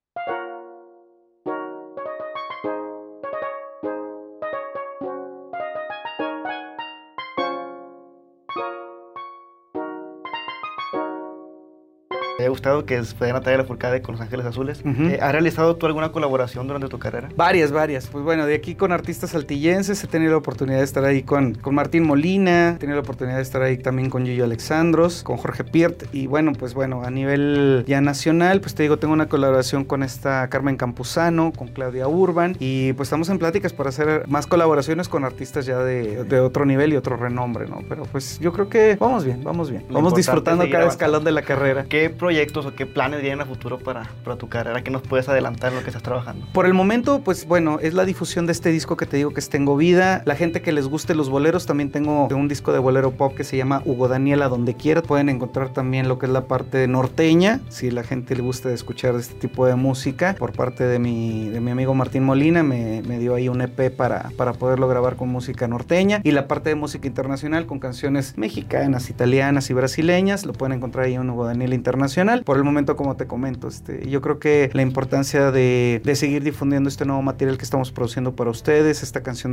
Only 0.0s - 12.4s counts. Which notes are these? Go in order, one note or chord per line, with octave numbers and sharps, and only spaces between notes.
F5
F4 A#4 C#5 F#5
D#4 F#4 A#4 C#5
C#5
D#5
D#5
C#6
C6
D#4 G#4 C5
C#5
D#5
C#5
D#4 G#4 C5
D#5
C#5
C#5
C#4 F#4 C5
F5
D#5
D#5
G#5
A#5
D#4 A#4 C#5 G#5
F#5
G#5
A#5
C6
C#4 F4 C5 C#6
C#6
F4 A#4 C#5 D#6
C#6
D#4 F#4 A#4
C6
A#5
C6
D#6
C#6
D#4 F#4 A#4 C#5
F#4 C5 C6
C#6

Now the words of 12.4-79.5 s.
había gustado, que es fue Natalia Lafourcade con Los Ángeles Azules. Eh, ¿Has realizado tú alguna colaboración durante tu carrera? Varias, varias. Pues bueno, de aquí con artistas saltillenses he tenido la oportunidad de estar ahí con, con Martín Molina, he tenido la oportunidad de estar ahí también con Gillo Alexandros, con Jorge Piert y bueno, pues bueno, a nivel ya nacional, pues te digo, tengo una colaboración con esta Carmen Campuzano, con Claudia Urban y pues estamos en pláticas para hacer más colaboraciones con artistas ya de, de otro nivel y otro renombre, ¿no? Pero pues yo creo que vamos bien, vamos bien. Lo Vamos disfrutando cada escalón de la carrera. ¿Qué proyectos o qué planes vienen a futuro para, para tu carrera? ¿Qué nos puedes adelantar en lo que estás trabajando? Por el momento, pues bueno, es la difusión de este disco que te digo que es Tengo Vida. La gente que les guste los boleros, también tengo un disco de bolero pop que se llama Hugo Daniel a donde quiera. Pueden encontrar también lo que es la parte norteña, si la gente le gusta escuchar este tipo de música. Por parte de mi, de mi amigo Martín Molina, me, me dio ahí un EP para, para poderlo grabar con música norteña. Y la parte de música internacional con canciones mexicanas, italianas y brasileñas. Lo pueden encontrar ahí en Hugo Daniel Internacional. Por el momento, como te comento, este, yo creo que la importancia de, de seguir difundiendo este nuevo material que estamos produciendo para ustedes, esta canción